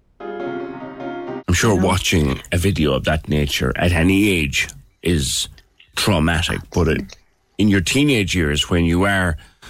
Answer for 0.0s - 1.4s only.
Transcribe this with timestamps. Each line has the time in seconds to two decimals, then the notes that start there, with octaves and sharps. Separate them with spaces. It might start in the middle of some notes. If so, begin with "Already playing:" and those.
0.20 G3 F4 G#4
0.40 C#4 F4
0.46 C3
0.60 C#4
0.73 C3
0.80 D#4
1.00 C#4 F4
1.27 C3 D#4 G4